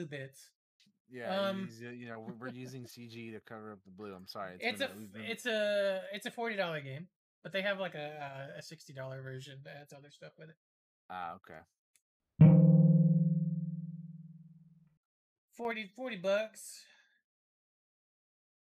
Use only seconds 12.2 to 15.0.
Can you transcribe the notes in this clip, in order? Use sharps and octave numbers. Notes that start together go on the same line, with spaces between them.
D#3 F3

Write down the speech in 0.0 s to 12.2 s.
bits. Yeah, Um, uh, you know we're, we're using CG to cover up the blue. I'm sorry. It's a been been- it's a it's a forty dollar game, but they have like a a sixty dollar version that has other stuff with it. ah okay.